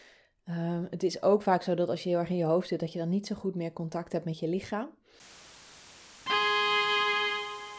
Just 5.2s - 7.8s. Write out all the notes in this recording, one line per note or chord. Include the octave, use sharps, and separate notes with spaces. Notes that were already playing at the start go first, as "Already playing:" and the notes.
G#4 C6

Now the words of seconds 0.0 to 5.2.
Ehm, het is ook vaak zo dat als je heel erg in je hoofd zit, dat je dan niet zo goed meer contact hebt met je lichaam.